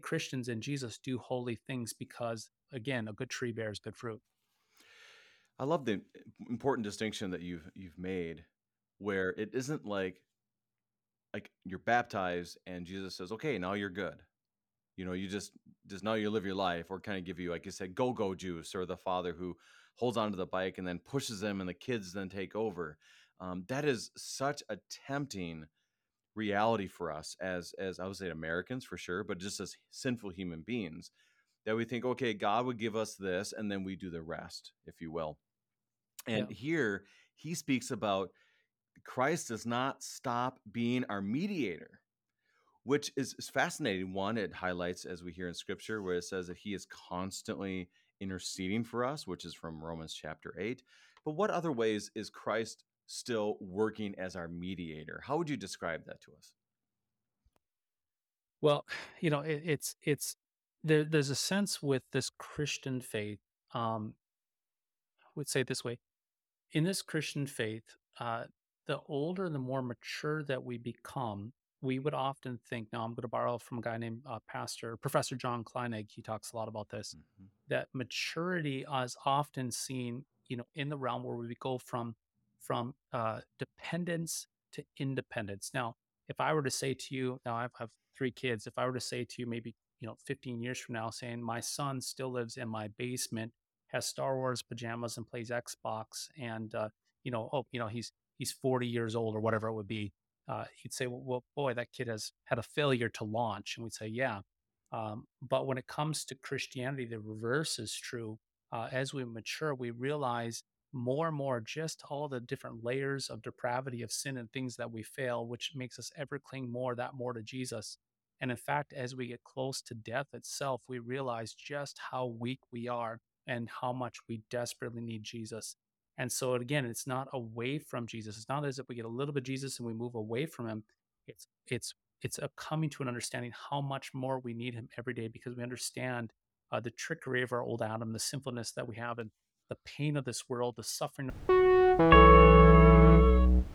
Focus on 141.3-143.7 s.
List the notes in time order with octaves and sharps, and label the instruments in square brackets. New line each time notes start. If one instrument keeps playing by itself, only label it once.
[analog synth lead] F#4
E3
[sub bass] B1 [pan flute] A4 [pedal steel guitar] C#5